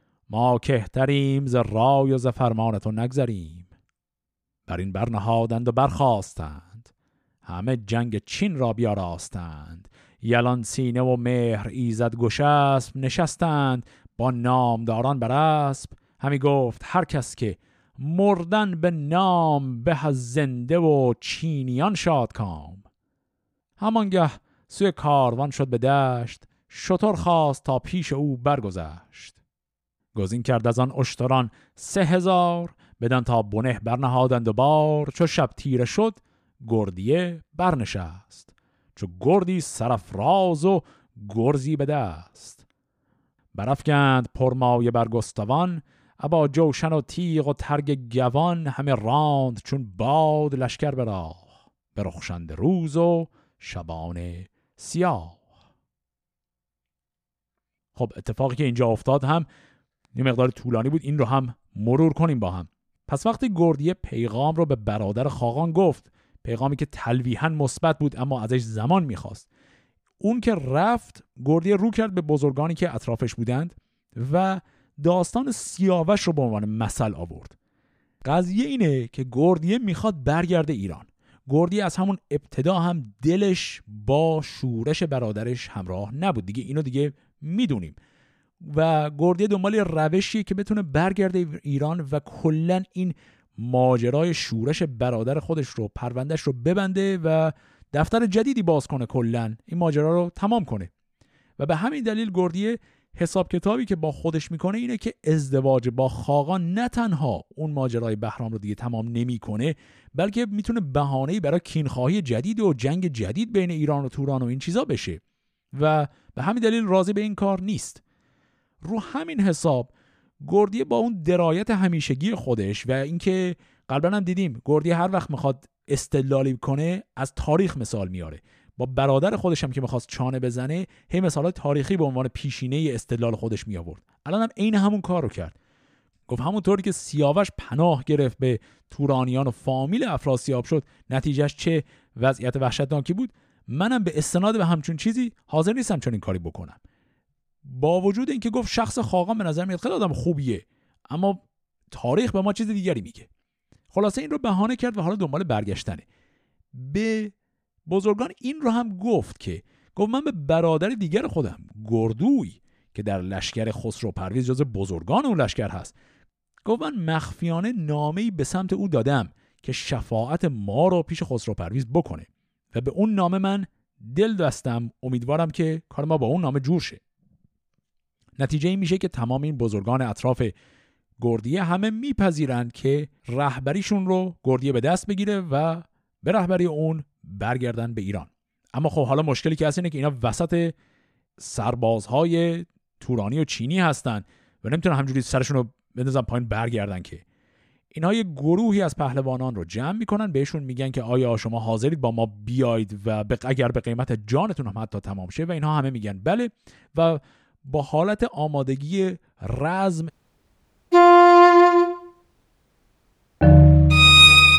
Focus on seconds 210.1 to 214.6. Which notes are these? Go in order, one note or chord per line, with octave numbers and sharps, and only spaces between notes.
F4
D#2 D3 F3
D#6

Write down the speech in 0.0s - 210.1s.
ما کهتریم ز رای و ز فرمانتو نگذریم. بر این برنهادند و برخواستند همه جنگ چین را بیاراستند. یلان سینه و مهر ایزد گشسب نشستند با نامداران بر اسب. همی گفت هر کس که مردن به نام به از زنده و چینیان شاد کام. همانگه سوی کاروان شد به دشت شطور خواست تا پیش او برگذشت. گزین کرد از آن اشتران سه هزار بدن تا بنه برنهادند و بار. چو شب تیره شد گردیه برنشست. چو گردی سرفراز و گرزی به دست. برافکند پرمایه برگستوان ابا جوشن و تیغ و ترگ گوان همه راند چون باد لشکر به راه برخشند روز و شبان سیاه. خب اتفاقی که اینجا افتاد هم یه مقدار طولانی بود این رو هم مرور کنیم با هم. پس وقتی گردیه پیغام رو به برادر خاقان گفت پیغامی که تلویحا مثبت بود اما ازش زمان می‌خواست. اون که رفت گردیه رو کرد به بزرگانی که اطرافش بودند و داستان سیاوش رو به عنوان مثل آورد. قضیه اینه که گردیه می‌خواد برگرده ایران. گردیه از همون ابتدا هم دلش با شورش برادرش همراه نبود. دیگه اینو دیگه می‌دونیم. و گردیه دنبال روشیه که بتونه برگرده ایران و کلا این ماجرای شورش برادر خودش رو پروندهش رو ببنده و دفتر جدیدی باز کنه کلا. این ماجرا رو تمام کنه. و به همین دلیل گردیه حساب کتابی که با خودش می‌کنه اینه که ازدواج با خاقان نه تنها اون ماجرای بهرام رو دیگه تمام نمی‌کنه بلکه می‌تونه بهانه‌ای برای کینخواهی جدید و جنگ جدید بین ایران و توران و این چیزا بشه. و به همین دلیل راضی به این کار نیست. رو همین حساب گردیه با اون درایت همیشگی خودش و اینکه قبلا هم دیدیم گردیه هر وقت می‌خواد استدلالی کنه از تاریخ مثال میاره با برادر خودش هم که می‌خواست چانه بزنه هی مثال تاریخی به عنوان پیشینه استدلال خودش می آورد الان هم عین همون کار رو کرد. گفت همونطوری که سیاوش پناه گرفت به تورانیان و فامیل افراسیاب شد نتیجهش چه وضعیت وحشتناکی بود؟ منم به استناد به همچون چیزی حاضر نیستم چون این کاری بکنم. با وجود اینکه گفت شخص خاقان به نظر میاد خیلی آدم خوبیه اما تاریخ به ما چیز دیگری میگه. خلاصه این رو بهانه کرد و حالا دنبال برگشتنه. به بزرگان این رو هم گفت که گفت من به برادر دیگر خودم گردوی که در لشکر خسرو پرویز جز بزرگان اون لشکر هست گفت من مخفیانه نامه به سمت او دادم که شفاعت ما رو پیش خسرو پرویز بکنه و به اون نامه من دل دستم امیدوارم که کار ما با اون نامه جور شه. نتیجه این میشه که تمام این بزرگان اطراف گردیه همه میپذیرند که رهبریشون رو گردیه به دست بگیره و به رهبری اون برگردن به ایران. اما خب حالا مشکلی که هست اینه که اینا وسط سربازهای تورانی و چینی هستن و نمی‌تونن همجوری سرشون رو بندازن پایین برگردن که. اینها یه گروهی از پهلوانان رو جمع می‌کنن بهشون میگن که آیا شما حاضرید با ما بیاید و اگر به قیمت جانتون هم حتی تمام شه و اینها همه میگن بله و با حالت آمادگی رزم